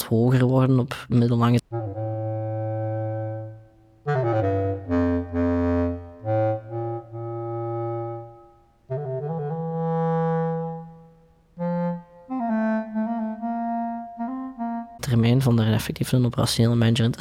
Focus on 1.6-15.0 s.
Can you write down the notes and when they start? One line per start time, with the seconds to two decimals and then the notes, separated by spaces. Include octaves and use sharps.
1.72 A#2
1.80 A2
1.86 G2
1.94 A2
4.07 D3
4.15 C3
4.23 A#2
4.33 A2
4.42 G2
4.87 F2
5.32 F2
6.22 A2
6.66 A#2
7.11 A#2
8.90 C3
8.97 D3
9.05 C3
9.20 D3
9.29 E3
9.39 D3
9.50 E3
11.59 F3
12.30 C4
12.40 A#3
12.49 A3
12.94 A3
13.07 A#3
13.19 A3
13.38 A#3
14.19 A#3
14.28 C4
14.59 A#3